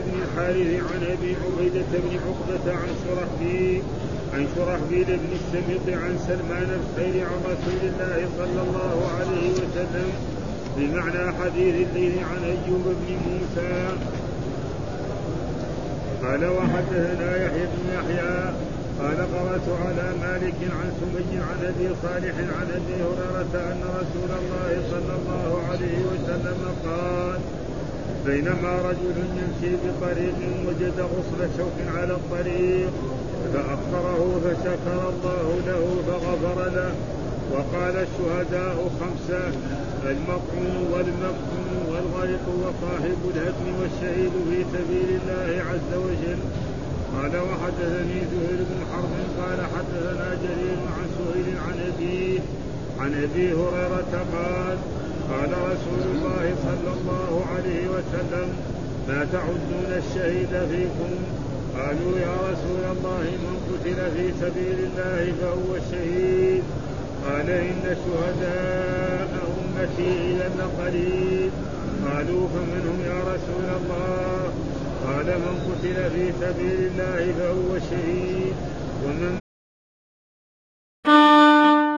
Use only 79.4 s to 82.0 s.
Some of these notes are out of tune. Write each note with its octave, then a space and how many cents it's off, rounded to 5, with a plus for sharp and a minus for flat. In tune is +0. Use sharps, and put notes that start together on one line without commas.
D4 +30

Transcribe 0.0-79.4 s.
بن الحارث عن أبي عبيدة بن عقبة عن شرحبيل عن شرحبيل بن السمط عن سلمان الخير عن رسول الله صلى الله عليه وسلم بمعنى حديث الليل عن أيوب بن موسى. قال وحدثنا يحيى بن يحيى قال قرأت على مالك عن سمي عن أبي صالح عن أبي هريرة أن رسول الله صلى الله عليه وسلم قال بينما رجل يمشي بطريق وجد غصن شوك على الطريق فأخره فشكر الله له فغفر له وقال الشهداء خمسة. المطعون والمفتون والغرق وصاحب الهدم والشهيد في سبيل الله عز وجل. قال وحدثني زهير بن حرب قال حدثنا جرير عن سهيل عن أبيه عن أبي هريرة قال قال رسول الله صلى الله عليه وسلم ما تعدون الشهيد فيكم. قالوا يا رسول الله من قتل في سبيل الله فهو الشهيد. قال إن شهداء أمتي إلى قليل قالوا فمن هم يا رسول الله. قال من قتل في سبيل الله فهو شهيد. ومن